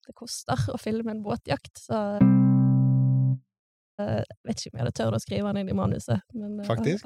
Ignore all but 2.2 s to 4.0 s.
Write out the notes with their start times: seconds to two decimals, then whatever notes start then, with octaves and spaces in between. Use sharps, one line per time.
2.21 C3 G3 C4